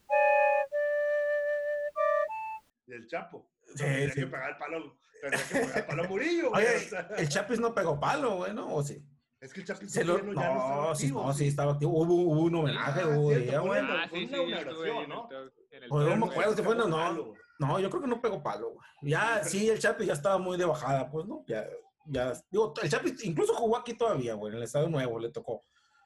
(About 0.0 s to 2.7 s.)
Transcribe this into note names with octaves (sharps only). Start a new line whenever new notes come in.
C#5 D5 G#5
D5
D5 D#5 D6
A5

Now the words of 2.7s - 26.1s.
y el Chapo. Sí, tendría sí. que pegar palo, tendría que pegar palo a Murillo, güey. Oye, o sea, el Chapis no pegó palo, güey, ¿no? ¿O sí? es que el Chapi Se lo- ya no, ya no estaba no, sí, activo, no, sí, estaba activo. Hubo, hubo un homenaje, Ah, hubo cierto, día, fue güey. una- Ah, fue sí, una inauguración, estuve ahí en ¿no? el talk- en el Pues, no me acuerdo si fue, no, no. No, yo creo que no pegó palo, güey. Ya, sí, el Chapis ya estaba muy de bajada, pues, ¿no? Ya, ya, digo, el Chapis incluso jugó aquí todavía, güey, en el Estadio Nuevo, le tocó.